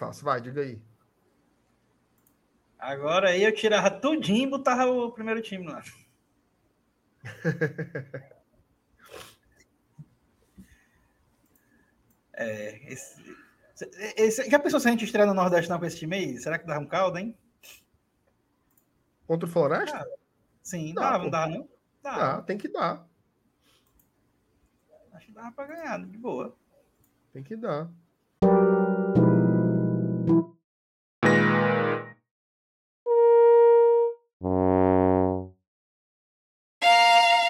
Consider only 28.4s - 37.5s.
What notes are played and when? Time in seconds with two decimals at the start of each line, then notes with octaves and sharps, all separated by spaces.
28.42 F#3 G3 G4 A#4 B4 D5
29.15 B2 F3 G#3 D#4 E4 B4
30.27 E3 F#3 E4
31.23 A#2 D#3 G#3 B4 A#6
33.08 A#4
34.43 F#2
36.82 F5 A#5